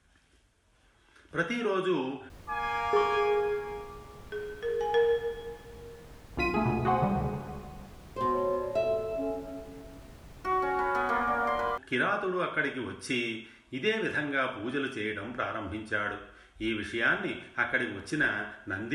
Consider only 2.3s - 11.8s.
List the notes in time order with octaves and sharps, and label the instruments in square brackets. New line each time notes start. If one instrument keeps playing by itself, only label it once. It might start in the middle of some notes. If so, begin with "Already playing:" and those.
[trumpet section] A#3 G#5 D6
[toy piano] G#4 C#6
[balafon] G#4
A#4
G#5
A#4
[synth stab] B1 D3 F4 B6 D#7
A3 G#4
D2 B2
F#4 G#4 C5 F#5
D3 G3
C#2
[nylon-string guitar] B2 C5
[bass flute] C#5
D5
[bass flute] A4 [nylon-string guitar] E5
[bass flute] C#4
[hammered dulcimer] F#4
C#4
B4
B3
A#3
D5
C6
B4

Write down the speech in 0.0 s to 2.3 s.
ప్రతిరోజు